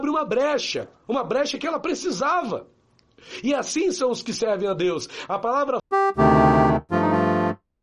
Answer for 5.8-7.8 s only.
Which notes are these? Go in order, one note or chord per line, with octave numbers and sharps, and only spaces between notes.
G4
D2 C3 D#3 A3 G4
G2 F3 A3 F4
D#4
F4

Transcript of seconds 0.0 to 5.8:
abrir uma brecha, uma brecha que ela precisava. E assim são os que servem a Deus. A palavra